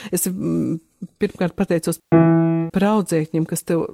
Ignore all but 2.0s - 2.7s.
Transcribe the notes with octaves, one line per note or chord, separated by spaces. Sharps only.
E3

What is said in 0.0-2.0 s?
Es mm, pirmkārt pateicos